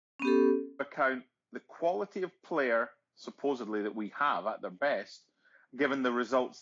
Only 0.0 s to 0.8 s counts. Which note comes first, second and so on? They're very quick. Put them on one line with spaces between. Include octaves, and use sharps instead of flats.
C#4 B3 G4 A4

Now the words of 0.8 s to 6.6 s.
account the quality of player supposedly that we have at their best, given the results